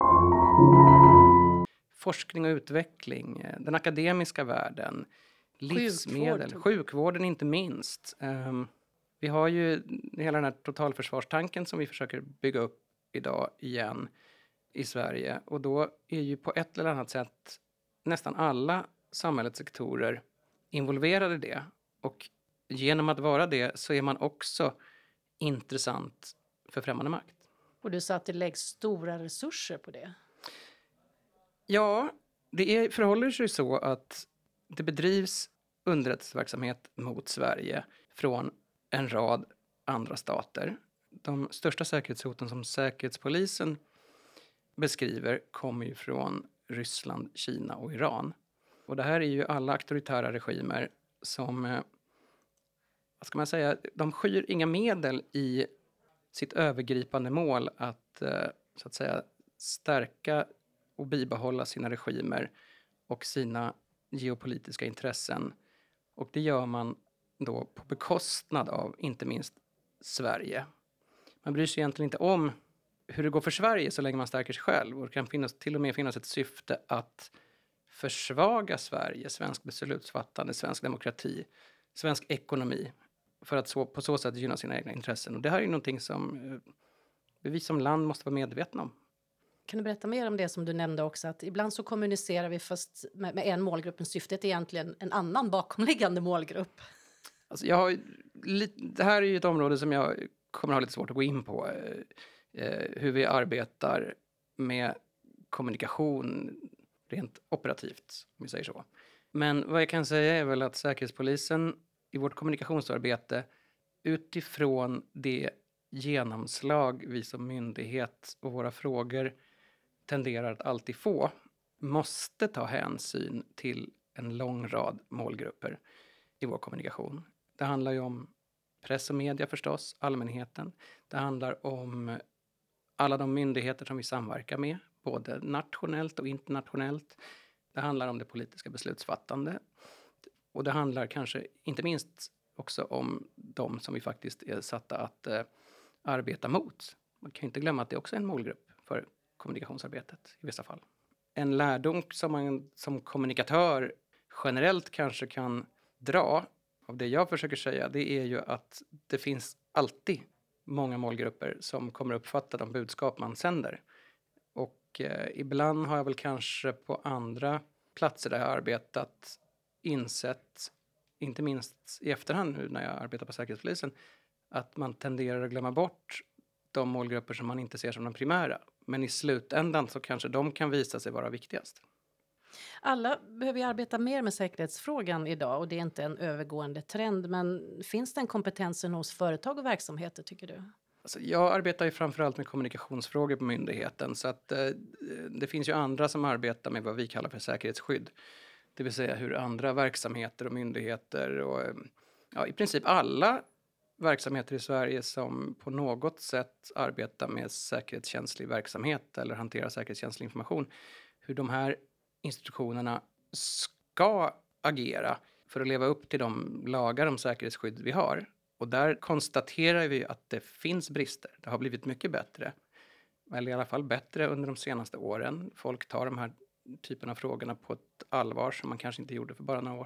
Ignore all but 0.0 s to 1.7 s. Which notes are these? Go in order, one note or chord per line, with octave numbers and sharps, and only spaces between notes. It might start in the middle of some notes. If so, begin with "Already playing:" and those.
C6
F2 C#6
A#5
B5
C#3 F3
B5
A#5
B5
F2 B5